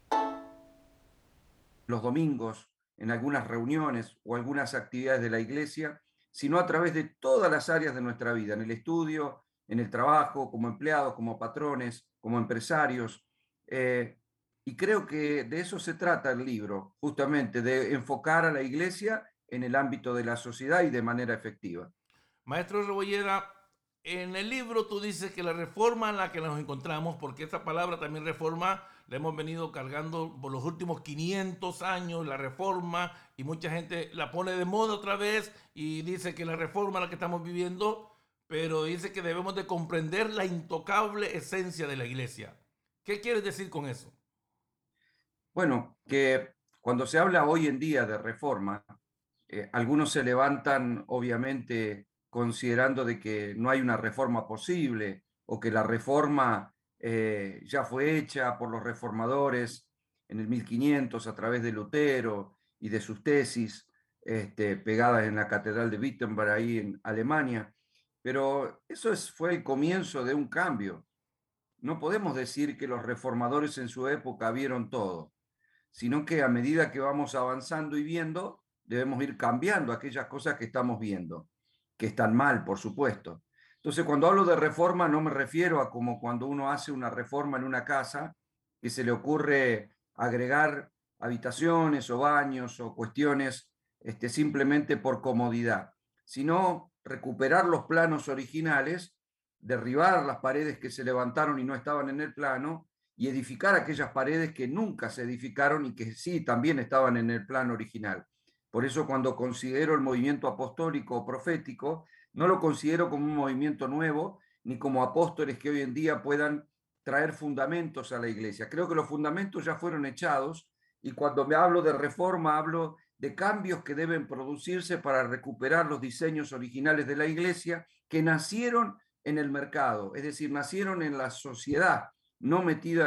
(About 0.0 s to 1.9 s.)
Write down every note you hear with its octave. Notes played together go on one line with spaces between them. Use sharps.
C#4 E4 A4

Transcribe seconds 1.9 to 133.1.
los domingos, en algunas reuniones o algunas actividades de la iglesia, sino a través de todas las áreas de nuestra vida, en el estudio, en el trabajo, como empleados, como patrones, como empresarios. Eh, y creo que de eso se trata el libro, justamente, de enfocar a la iglesia en el ámbito de la sociedad y de manera efectiva. Maestro Rebollera, en el libro tú dices que la reforma en la que nos encontramos, porque esta palabra también reforma, la hemos venido cargando por los últimos 500 años, la reforma, y mucha gente la pone de moda otra vez y dice que la reforma la que estamos viviendo, pero dice que debemos de comprender la intocable esencia de la iglesia. ¿Qué quieres decir con eso? Bueno, que cuando se habla hoy en día de reforma, eh, algunos se levantan obviamente considerando de que no hay una reforma posible o que la reforma eh, ya fue hecha por los reformadores en el 1500 a través de Lutero y de sus tesis este, pegadas en la Catedral de Wittenberg ahí en Alemania. Pero eso es, fue el comienzo de un cambio. No podemos decir que los reformadores en su época vieron todo, sino que a medida que vamos avanzando y viendo, debemos ir cambiando aquellas cosas que estamos viendo que están mal, por supuesto. Entonces, cuando hablo de reforma, no me refiero a como cuando uno hace una reforma en una casa, que se le ocurre agregar habitaciones o baños o cuestiones este, simplemente por comodidad, sino recuperar los planos originales, derribar las paredes que se levantaron y no estaban en el plano, y edificar aquellas paredes que nunca se edificaron y que sí también estaban en el plano original. Por eso cuando considero el movimiento apostólico o profético, no lo considero como un movimiento nuevo, ni como apóstoles que hoy en día puedan traer fundamentos a la iglesia. Creo que los fundamentos ya fueron echados y cuando me hablo de reforma hablo de cambios que deben producirse para recuperar los diseños originales de la iglesia que nacieron en el mercado, es decir, nacieron en la sociedad, no metida